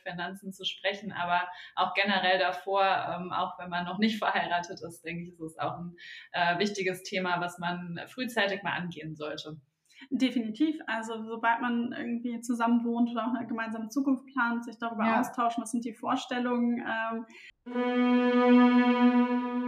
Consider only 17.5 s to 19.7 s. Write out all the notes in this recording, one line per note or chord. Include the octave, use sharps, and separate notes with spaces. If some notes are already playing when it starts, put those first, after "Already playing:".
B3